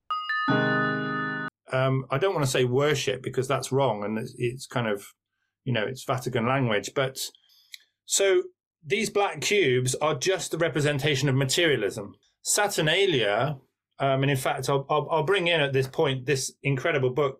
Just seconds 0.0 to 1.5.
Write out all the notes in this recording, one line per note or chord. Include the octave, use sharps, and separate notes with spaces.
D#6
A6
C3 D#3 G#3 F#6
F#6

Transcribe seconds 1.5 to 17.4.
um, I don't want to say worship because that's wrong and it's, it's kind of you know it's Vatican language, but so these black cubes are just the representation of materialism. Saturnalia Um, and in fact, I'll, I'll, I'll bring in at this point this incredible book